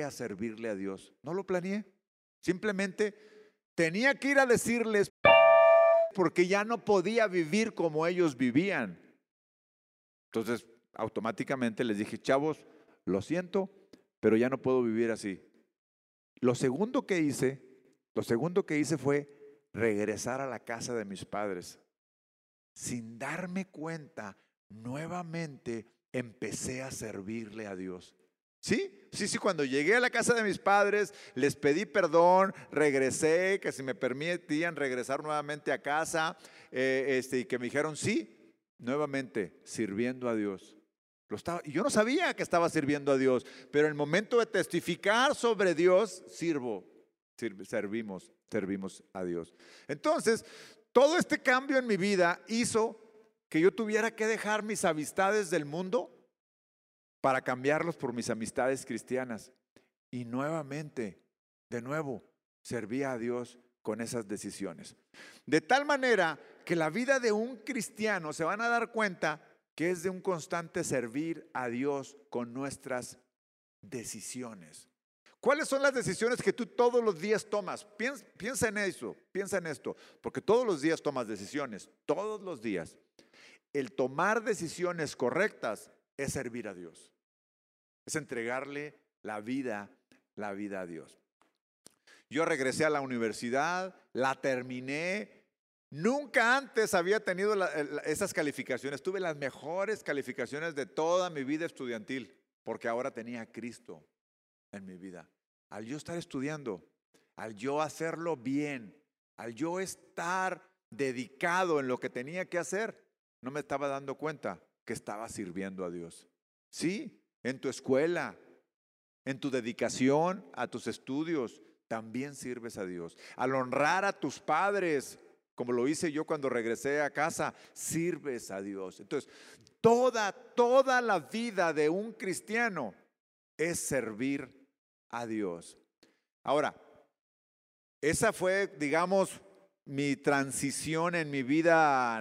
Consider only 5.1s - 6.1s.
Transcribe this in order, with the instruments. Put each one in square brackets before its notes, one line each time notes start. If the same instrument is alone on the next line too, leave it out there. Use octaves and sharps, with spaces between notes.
[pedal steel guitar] D5 G5 A#5 [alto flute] E5